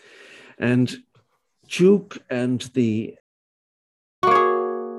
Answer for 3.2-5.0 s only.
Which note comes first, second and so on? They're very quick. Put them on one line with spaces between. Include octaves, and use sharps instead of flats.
F#4 A#3 C#5 G#4